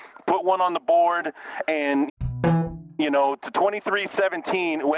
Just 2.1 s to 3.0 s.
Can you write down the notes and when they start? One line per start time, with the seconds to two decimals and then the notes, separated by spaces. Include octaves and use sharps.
2.21 B2
2.44 E3
2.66 D3